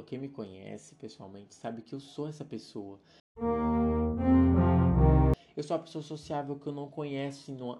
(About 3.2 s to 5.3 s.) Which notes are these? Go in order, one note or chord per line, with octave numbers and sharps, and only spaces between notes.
D#2 A#3
F2 C3 C4
F3
C2 C3 D#3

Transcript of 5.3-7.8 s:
Eu sou a pessoa sociável que eu não conhece,